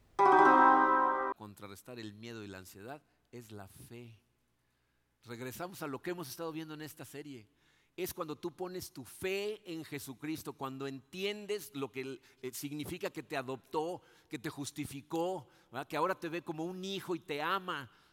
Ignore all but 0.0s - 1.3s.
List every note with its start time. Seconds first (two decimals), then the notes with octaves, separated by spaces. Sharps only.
0.19 G3
0.25 F#4
0.32 D#4
0.39 G3
0.45 C4